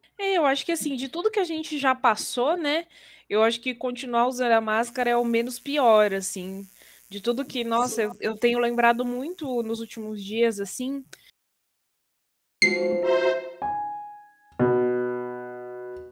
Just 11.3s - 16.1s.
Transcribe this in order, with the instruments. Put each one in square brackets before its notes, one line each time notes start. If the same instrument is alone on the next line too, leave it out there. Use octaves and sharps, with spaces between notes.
[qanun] F3 B3 D#4 [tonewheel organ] G#3 F#4 [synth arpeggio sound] C7
[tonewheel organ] F#4 E5 A#5 [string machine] C5
[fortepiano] G#5
B2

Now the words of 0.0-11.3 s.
É, eu acho que assim, de tudo que a gente já passou, né? Eu acho que continuar usando a máscara é o menos pior, assim. De tudo que, nossa, eu, eu tenho lembrado muito nos últimos dias, assim,